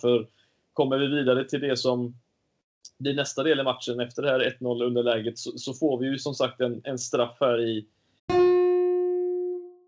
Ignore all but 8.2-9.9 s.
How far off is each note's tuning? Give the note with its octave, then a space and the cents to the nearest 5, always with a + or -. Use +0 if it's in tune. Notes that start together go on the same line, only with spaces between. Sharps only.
F4 +45